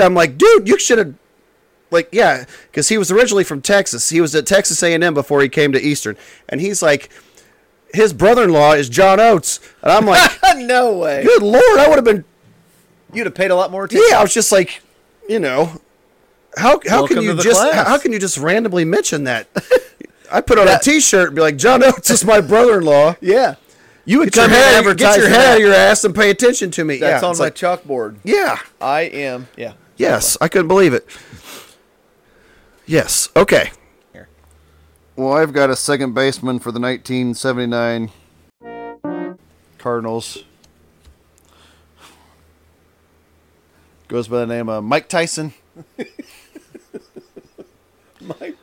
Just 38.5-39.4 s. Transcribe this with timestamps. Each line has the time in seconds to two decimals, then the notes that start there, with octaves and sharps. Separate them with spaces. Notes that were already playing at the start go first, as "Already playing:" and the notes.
38.62 A#1 A#3 A#4
39.04 F3 F#3 D4 D#4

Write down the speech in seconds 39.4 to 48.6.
Cardinals. Goes by the name of Mike Tyson. Mike